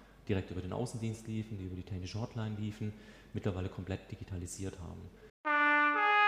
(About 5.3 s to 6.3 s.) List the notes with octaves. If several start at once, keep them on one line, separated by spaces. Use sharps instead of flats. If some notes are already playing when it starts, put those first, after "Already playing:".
D4
G#4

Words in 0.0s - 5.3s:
direkt über den Außendienst liefen, die über die technische Hotline liefen, mittlerweile komplett digitalisiert haben.